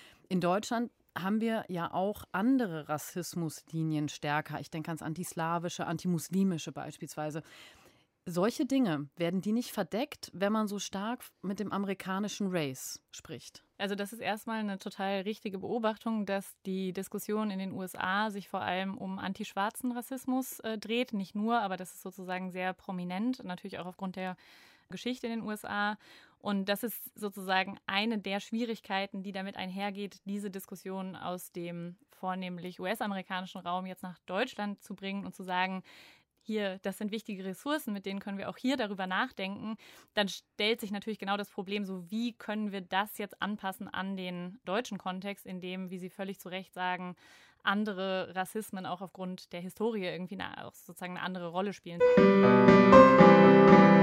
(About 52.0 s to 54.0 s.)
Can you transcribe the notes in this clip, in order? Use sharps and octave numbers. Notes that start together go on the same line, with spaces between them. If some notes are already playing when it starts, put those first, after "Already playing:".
Already playing: B4
G3
B2
G3
C3 C5
E3 G3
C3
E3 G3